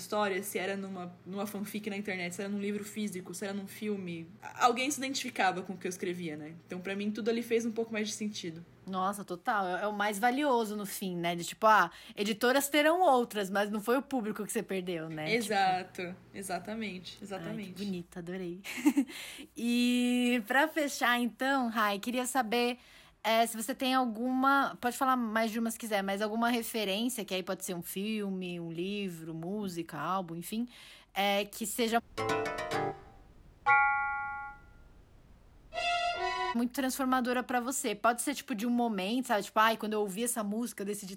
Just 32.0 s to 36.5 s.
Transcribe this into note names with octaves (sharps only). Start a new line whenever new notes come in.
A2 C4 C6
D4 F4 A#4 B4 E5
A4 B4 D5 D#5
F4 A#4 D#5 B5
A#2 D3 G3 F4 G4 G#4
G#5 C#6 F6 B6 C#7 D7
E5 F5
F#4 B5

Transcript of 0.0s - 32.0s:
história, se era numa, numa fanfic na internet, se era num livro físico, se era num filme, alguém se identificava com o que eu escrevia, né? Então, para mim, tudo ali fez um pouco mais de sentido. Nossa, total. É, é o mais valioso no fim, né? De tipo, ah, editoras terão outras, mas não foi o público que você perdeu, né? Tipo, Exato, tipo... exatamente, exatamente. Ai, que bonita, adorei. e para fechar, então, Rai, queria saber é, se você tem alguma. Pode falar mais de uma se quiser, mas alguma referência, que aí pode ser um filme, um livro, música, álbum, enfim, é, que seja